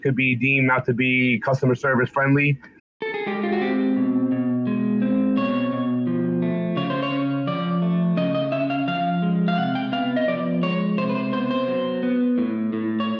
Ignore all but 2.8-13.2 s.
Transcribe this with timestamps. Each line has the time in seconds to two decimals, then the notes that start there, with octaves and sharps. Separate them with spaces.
3.02 A4
3.14 G#4
3.26 G#3 G4
3.43 F4
3.53 F#4
3.61 C4 G4
3.97 B2
4.32 B2
4.67 G#3
5.02 C4
5.37 B2 C#5
5.72 B2
6.07 F3
6.42 A3
6.77 C#3 C#5
6.90 C5
7.02 C#5
7.12 C#4
7.47 F3 D5
7.82 A3
8.17 C#3 D#5
8.35 D#5
8.52 C#4 E5
8.70 F5
8.88 F3 F5
9.22 G#3
9.48 F5
9.58 C3 F#5
9.75 G5
9.92 B3 F5
10.16 D#5
10.28 F3 D5
10.63 G#3 C#5
10.98 C3 C5
11.09 B4
11.15 C5
11.33 B3 C5
11.51 C5
11.68 F#3
12.03 B3
12.38 A2
12.73 A2
13.00 C#5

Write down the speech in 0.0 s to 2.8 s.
could be deemed not to be customer service friendly,